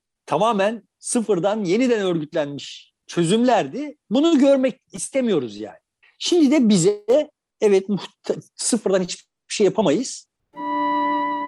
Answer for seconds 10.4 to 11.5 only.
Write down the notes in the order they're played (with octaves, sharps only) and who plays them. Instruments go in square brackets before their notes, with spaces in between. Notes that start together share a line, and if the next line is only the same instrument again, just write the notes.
[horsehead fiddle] D4 B5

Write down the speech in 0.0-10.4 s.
tamamen sıfırdan yeniden örgütlenmiş çözümlerdi. Bunu görmek istemiyoruz yani. Şimdi de bize evet sıfırdan hiçbir şey yapamayız.